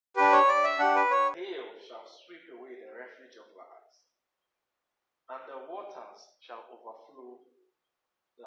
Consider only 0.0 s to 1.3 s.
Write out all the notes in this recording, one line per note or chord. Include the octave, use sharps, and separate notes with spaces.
D4 G4 B4
C#5
D5
E5
D4 G4 F#5
B4
C#5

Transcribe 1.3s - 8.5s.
hail shall sweep away the refuge of lies, and the waters shall overflow the